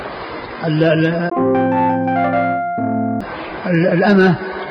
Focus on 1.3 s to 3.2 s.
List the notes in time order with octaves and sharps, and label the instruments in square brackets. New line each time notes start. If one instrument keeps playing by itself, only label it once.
[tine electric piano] F4
A2 F3 C4 G4
G5
A5
G5
G5
F5
D5
F5
A2 A3 C4